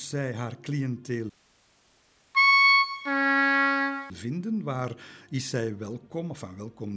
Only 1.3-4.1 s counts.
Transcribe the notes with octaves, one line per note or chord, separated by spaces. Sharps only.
C#6
C#4